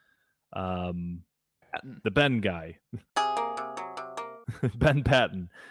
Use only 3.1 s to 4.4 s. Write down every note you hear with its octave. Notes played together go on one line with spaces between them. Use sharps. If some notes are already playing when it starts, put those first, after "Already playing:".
C3 G#4
A#3
C3
F#3
C3
A#3